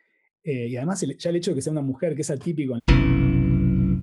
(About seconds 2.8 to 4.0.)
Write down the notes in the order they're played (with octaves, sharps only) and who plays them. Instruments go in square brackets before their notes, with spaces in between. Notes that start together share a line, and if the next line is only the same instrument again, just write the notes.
[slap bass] F1 B1 F#2 E3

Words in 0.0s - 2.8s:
Eh, y además, ya el hecho de que sea una mujer, que es atípico en